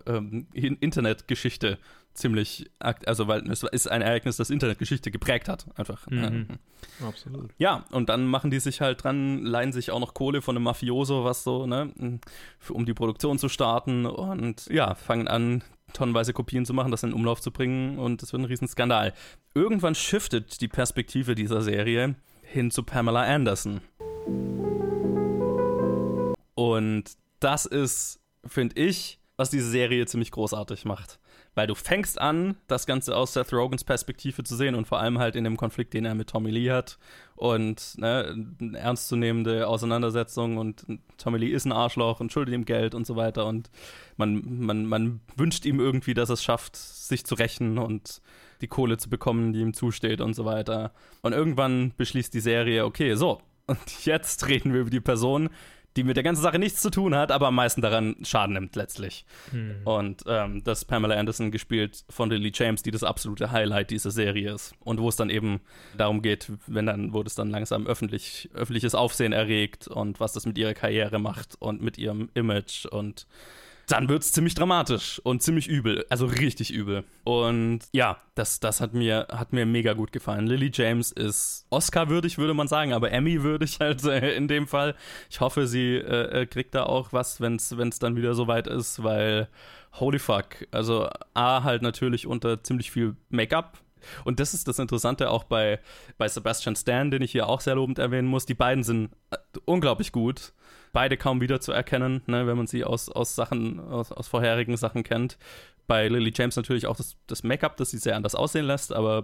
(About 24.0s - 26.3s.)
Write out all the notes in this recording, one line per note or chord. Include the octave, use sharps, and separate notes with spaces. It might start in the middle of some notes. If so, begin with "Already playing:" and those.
Already playing: E2 A4
B2 G3 B3 E4
G4
E2 G#4
G4
G#4
B2 G3 B3 E4
G#4
E2 B4
C5
B4
B2 G3 B3 E4 C5
B4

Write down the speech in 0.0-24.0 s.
ähm, Internetgeschichte ziemlich, also weil es ist ein Ereignis, das Internetgeschichte geprägt hat, einfach. Mhm. Absolut. Ja, und dann machen die sich halt dran, leihen sich auch noch Kohle von einem Mafioso, was so, ne, um die Produktion zu starten und ja, fangen an, tonnenweise Kopien zu machen, das in Umlauf zu bringen und das wird ein Riesenskandal. Irgendwann shiftet die Perspektive dieser Serie hin zu Pamela Anderson.